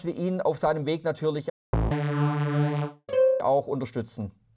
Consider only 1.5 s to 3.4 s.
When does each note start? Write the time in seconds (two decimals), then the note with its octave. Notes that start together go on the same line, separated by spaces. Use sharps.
1.73 A1
1.91 D3
3.09 C5 C#5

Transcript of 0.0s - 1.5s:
wir ihn auf seinem Weg natürlich